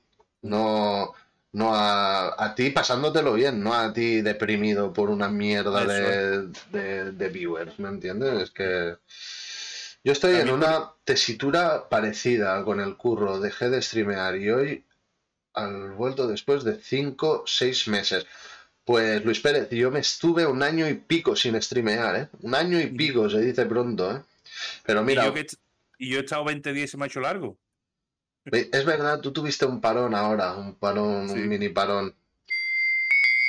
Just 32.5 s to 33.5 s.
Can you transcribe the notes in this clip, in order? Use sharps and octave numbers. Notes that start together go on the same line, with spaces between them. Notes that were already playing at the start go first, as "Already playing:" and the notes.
Already playing: C7
C#7
C7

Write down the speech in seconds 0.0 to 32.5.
No no a, ti pasándotelo bien, no a ti deprimido por una mierda de, viewers, ¿me entiendes? Es que yo estoy en una tesitura parecida con el curro, dejé de streamear y hoy al vuelto después de 5, 6 meses. Pues Luis Pérez, yo me estuve un año y pico sin streamear, ¿eh? Un año y pico, se dice pronto, ¿eh? Pero mira... Y yo, y yo he estado 20 días y me ha hecho largo. Es verdad, tú tuviste un parón ahora, un parón, un mini parón.